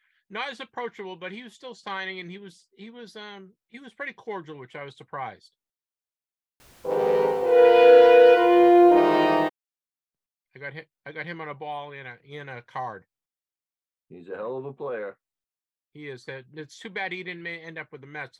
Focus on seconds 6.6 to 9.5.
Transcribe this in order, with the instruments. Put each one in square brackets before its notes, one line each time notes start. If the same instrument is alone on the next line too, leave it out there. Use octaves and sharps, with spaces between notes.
[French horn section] F2 G#2 D#3 G4 B4
F4 A#4 B4
F4
G#2 D#3 E3 G3 D#4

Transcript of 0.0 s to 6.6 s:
not as approachable, but he was still signing, and he was he was um he was pretty cordial, which I was surprised.